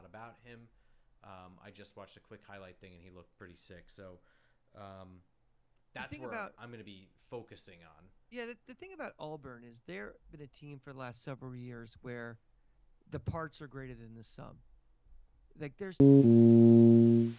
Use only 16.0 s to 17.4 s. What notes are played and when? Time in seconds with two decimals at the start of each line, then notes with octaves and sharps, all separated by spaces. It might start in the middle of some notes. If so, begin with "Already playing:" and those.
Already playing: C#3
16.24 A#2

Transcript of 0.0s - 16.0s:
about him. Um, I just watched a quick highlight thing and he looked pretty sick. So um, that's where about, I'm going to be focusing on. Yeah, the, the thing about Auburn is they've been a team for the last several years where the parts are greater than the sum. Like there's